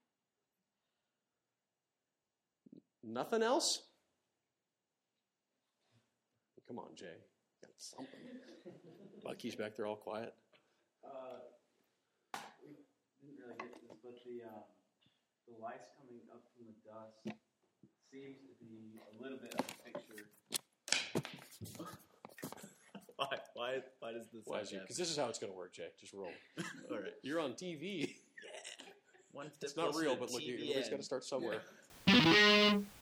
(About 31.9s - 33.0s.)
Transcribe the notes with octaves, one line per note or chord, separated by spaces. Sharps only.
G3
B3
D#3
E3
G#3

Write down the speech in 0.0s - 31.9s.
Nothing else? Come on, Jay. Got something. Bucky's back there all quiet. Uh, we didn't really get this, but the um, the lice coming up from the dust seems to be a little bit of a picture. Why? Why? Why does this? Why is you? Because this is how it's going to work, Jay. Just roll. All right. You're on TV. One It's not real, but look, everybody's got to start somewhere.